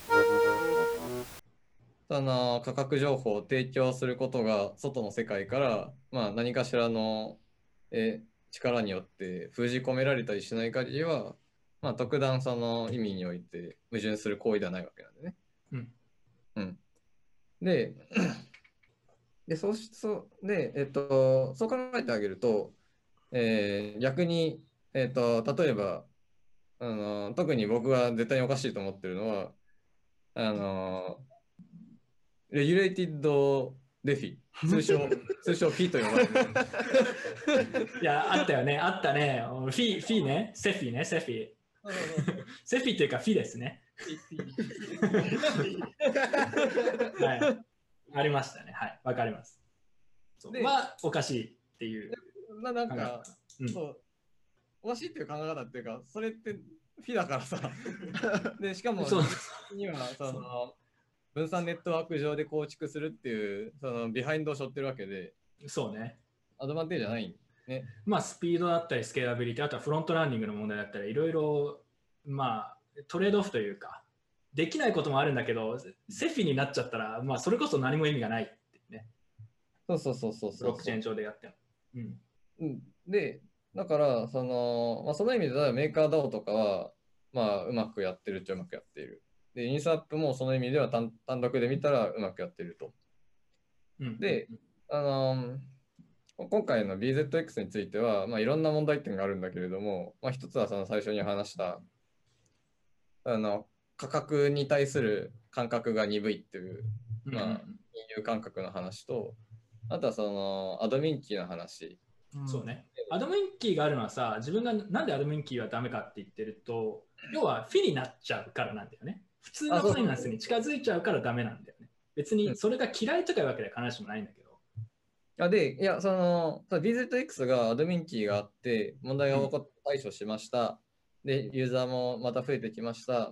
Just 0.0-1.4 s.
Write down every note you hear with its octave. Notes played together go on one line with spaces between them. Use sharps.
G#2 A#4
G#2
G#2
E3
E2
E2
B2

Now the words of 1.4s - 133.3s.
その価格情報を提供することが外の世界から、まあ、何かしらのえ力によって封じ込められたりしない限りは、まあ、特段その意味において矛盾する行為ではないわけなんでね。うん。うん、で、で、そうし、そうで、えっと、そう考えてあげると、えー、逆に、えっと、例えば、あの、特に僕が絶対におかしいと思ってるのは、あの、レギュレーティッドデフィ、通称、通称フィと呼ばれる。いや、あったよね、あったね。フィ、フィね、セフィね、セフィ。セフィっていうかフィですね。はい。ありましたね。はい。わかります。はおかしいっていう。ななんか、うん、そうおかしいっていう考え方っていうか、それってフィだからさ。で、しかも、そうにはその分散ネットワーク上で構築するっていうそのビハインドを背負ってるわけでそうねアドバンテージじゃないねまあスピードだったりスケーラビリティあとはフロントランニングの問題だったりいろいろまあトレードオフというか できないこともあるんだけど CeFi になっちゃったらまあそれこそ何も意味がないってね。そうそうそうそうブロックチェーン上でやっても。うん、うん、で だからその、まあ、その意味ではメーカー DAO とかは まあうまくやってるっちゃうまくやっている。で、インスアップもその意味では単単独で見たらうまくやってると。うん、で、あのー、今回の BZX については、まあ、いろんな問題点があるんだけれども、まあ、一つはその最初に話した あの価格に対する感覚が鈍いっていう、まあ、金融感覚の話と、あとはそのアドミンキーの話。そうね。アドミンキーがあるのはさ、自分がなんでアドミンキーはダメかって言ってると、要はフィになっちゃうからなんだよね。普通のファイナンスに近づいちゃうからダメなんだよね。別にそれが嫌いとかいうわけでは必ずしもないんだけど。あで、いや、その、BZX がアドミンキーがあって、問題が起こって対処しました。うん、で、ユーザーもまた増えてきました。